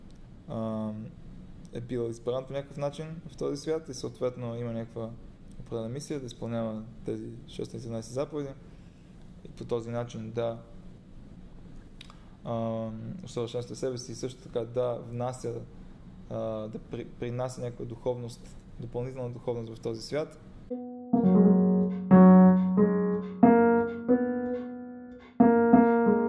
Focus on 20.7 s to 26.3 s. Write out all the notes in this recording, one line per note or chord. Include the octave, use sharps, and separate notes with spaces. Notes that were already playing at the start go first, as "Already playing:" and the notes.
Already playing: B3
A#3
F#3
G#3
G#3
F#3
G#3
A#3
B3
A#3
A#3
G#3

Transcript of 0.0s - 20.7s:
а, е бил избран по някакъв начин в този свят и съответно има някаква определена мисия да изпълнява тези 617 заповеди и по този начин да усъвършенства себе си и също така да внася, а, да при, принася някаква духовност, допълнителна духовност в този свят,